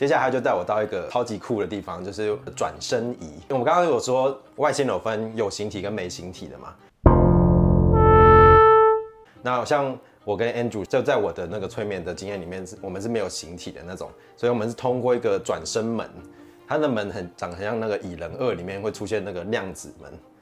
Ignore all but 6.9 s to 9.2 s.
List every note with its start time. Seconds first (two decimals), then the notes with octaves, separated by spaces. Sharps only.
7.06 F1 D2 F3
7.94 A4